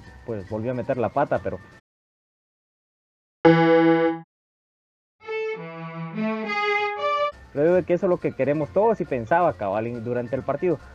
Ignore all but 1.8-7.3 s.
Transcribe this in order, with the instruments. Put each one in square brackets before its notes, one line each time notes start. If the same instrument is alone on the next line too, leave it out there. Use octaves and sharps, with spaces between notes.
[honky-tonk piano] E3
[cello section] A4
E3
A3
G#4
D5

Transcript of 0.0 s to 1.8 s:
pues volví a meter la pata, pero